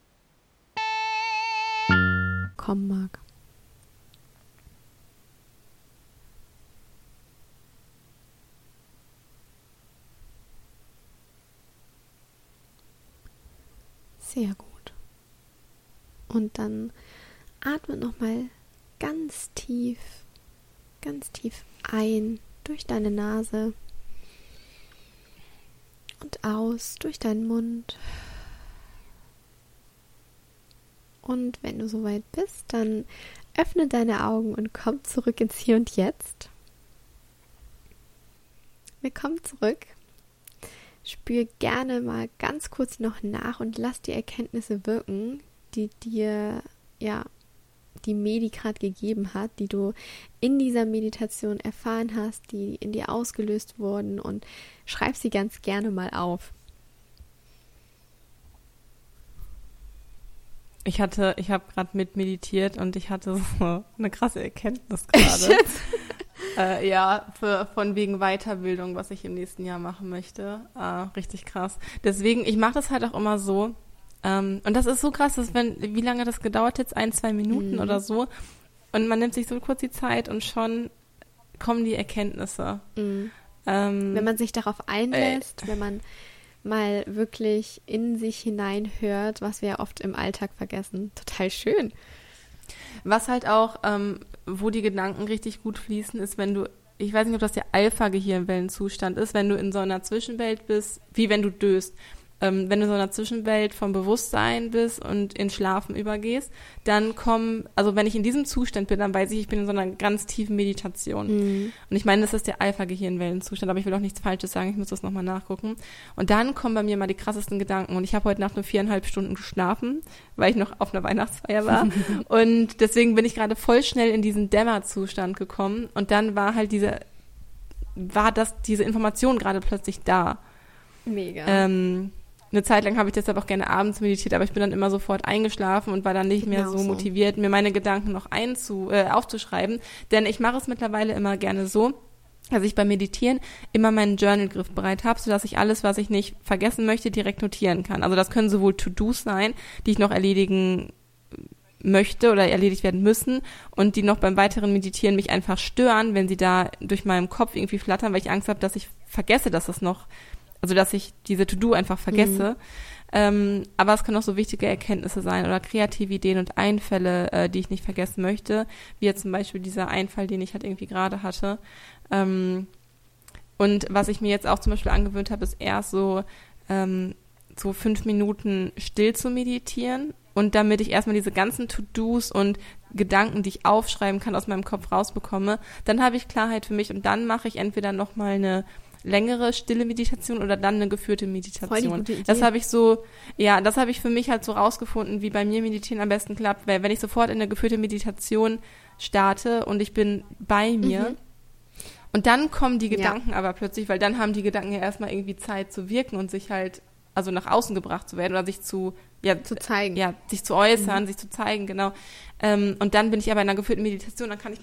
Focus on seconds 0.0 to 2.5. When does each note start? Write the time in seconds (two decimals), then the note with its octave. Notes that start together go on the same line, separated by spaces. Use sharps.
0.77 A4
1.89 F#2 F6 A6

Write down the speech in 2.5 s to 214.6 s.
kommen mag. Sehr gut. Und dann atme nochmal ganz tief, ganz tief ein durch deine Nase und aus durch deinen Mund. Und wenn du soweit bist, dann öffne deine Augen und komm zurück ins Hier und Jetzt. Willkommen zurück. Spür gerne mal ganz kurz noch nach und lass die Erkenntnisse wirken, die dir, ja, die Medi gerade gegeben hat, die du in dieser Meditation erfahren hast, die in dir ausgelöst wurden und schreib sie ganz gerne mal auf. Ich hatte, ich habe gerade mit meditiert und ich hatte so eine krasse Erkenntnis gerade. äh, ja, für, von wegen Weiterbildung, was ich im nächsten Jahr machen möchte. Äh, richtig krass. Deswegen, ich mache das halt auch immer so. Ähm, und das ist so krass, dass wenn, wie lange das gedauert jetzt? Ein, zwei Minuten mhm. oder so. Und man nimmt sich so kurz die Zeit und schon kommen die Erkenntnisse. Mhm. Ähm, wenn man sich darauf einlässt, äh, wenn man mal wirklich in sich hinein hört, was wir oft im Alltag vergessen. Total schön. Was halt auch, ähm, wo die Gedanken richtig gut fließen, ist, wenn du, ich weiß nicht, ob das der Alpha-Gehirnwellenzustand ist, wenn du in so einer Zwischenwelt bist, wie wenn du döst ähm, wenn du in so einer Zwischenwelt vom Bewusstsein bist und in Schlafen übergehst, dann kommen, also wenn ich in diesem Zustand bin, dann weiß ich, ich bin in so einer ganz tiefen Meditation. Mhm. Und ich meine, das ist der Alpha-Gehirnwellenzustand, aber ich will auch nichts Falsches sagen, ich muss das nochmal nachgucken. Und dann kommen bei mir mal die krassesten Gedanken. Und ich habe heute Nacht nur viereinhalb Stunden geschlafen, weil ich noch auf einer Weihnachtsfeier war. und deswegen bin ich gerade voll schnell in diesen Dämmerzustand gekommen. Und dann war halt diese, war das, diese Information gerade plötzlich da. Mega. Ähm, eine Zeit lang habe ich deshalb auch gerne abends meditiert, aber ich bin dann immer sofort eingeschlafen und war dann nicht mehr genau so, so motiviert, mir meine Gedanken noch einzu, äh, aufzuschreiben. Denn ich mache es mittlerweile immer gerne so, dass ich beim Meditieren immer meinen Journal-Griff bereit habe, sodass ich alles, was ich nicht vergessen möchte, direkt notieren kann. Also das können sowohl To-Dos sein, die ich noch erledigen möchte oder erledigt werden müssen und die noch beim weiteren Meditieren mich einfach stören, wenn sie da durch meinen Kopf irgendwie flattern, weil ich Angst habe, dass ich vergesse, dass das noch also dass ich diese To-Do einfach vergesse. Mhm. Ähm, aber es können auch so wichtige Erkenntnisse sein oder kreative Ideen und Einfälle, äh, die ich nicht vergessen möchte, wie jetzt zum Beispiel dieser Einfall, den ich halt irgendwie gerade hatte. Ähm, und was ich mir jetzt auch zum Beispiel angewöhnt habe, ist erst so ähm, so fünf Minuten still zu meditieren und damit ich erstmal diese ganzen To-Dos und Gedanken, die ich aufschreiben kann, aus meinem Kopf rausbekomme, dann habe ich Klarheit für mich und dann mache ich entweder nochmal eine längere stille Meditation oder dann eine geführte Meditation. Das habe ich so, ja, das habe ich für mich halt so rausgefunden, wie bei mir Meditieren am besten klappt, weil wenn ich sofort in eine geführte Meditation starte und ich bin bei mir, mhm. und dann kommen die Gedanken ja. aber plötzlich, weil dann haben die Gedanken ja erstmal irgendwie Zeit zu wirken und sich halt, also nach außen gebracht zu werden oder sich zu, ja, zu zeigen. Ja, sich zu äußern, mhm. sich zu zeigen, genau. Ähm, und dann bin ich aber in einer geführten Meditation, dann kann ich